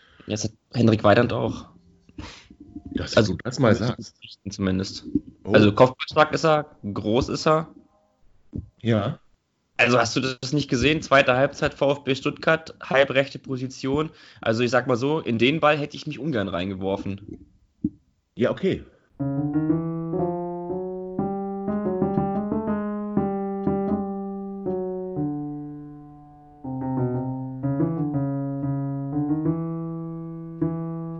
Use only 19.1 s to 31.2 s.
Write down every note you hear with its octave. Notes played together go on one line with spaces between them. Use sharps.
C#3
D3
D#3
E3
F#3
F3
F#3
G3
G#3
F#3
G3
G3
G#3
A3
G#3
G3
G3
G#3
G3
F#3
D3
C3
C3
B2
C3
C#3
E3
D3
C#3
C#3
D3
D#3
E3
E3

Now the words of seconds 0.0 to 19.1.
Das hat Henrik Weidand auch. Dass also, du das mal sagst. Zumindest. Oh. Also Kopfballstark ist er, groß ist er. Ja. Also hast du das nicht gesehen? Zweite Halbzeit VfB Stuttgart, halbrechte Position. Also ich sag mal so, in den Ball hätte ich mich ungern reingeworfen. Ja, okay.